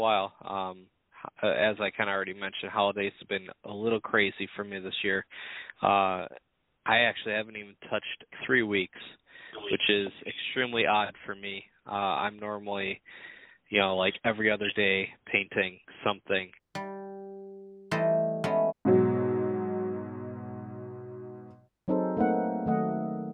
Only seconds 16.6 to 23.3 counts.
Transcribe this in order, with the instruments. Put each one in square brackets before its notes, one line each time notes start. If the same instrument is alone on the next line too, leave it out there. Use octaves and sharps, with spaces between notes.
[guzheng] G3
E3 G3 A3 C5 D#5
G#3 A3 B3 C#4
[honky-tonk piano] G#2 B2 F#3
[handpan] F#3 C4 D#4 G#4 A4 C5
A3 A#3 C4 D#4 B4 F#5
D#3 F#3 A3 D#5 F#5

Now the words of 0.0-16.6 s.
while. Um, as I kind of already mentioned, holidays have been a little crazy for me this year. Uh, I actually haven't even touched three weeks, which is extremely odd for me. Uh, I'm normally, you know, like every other day painting something,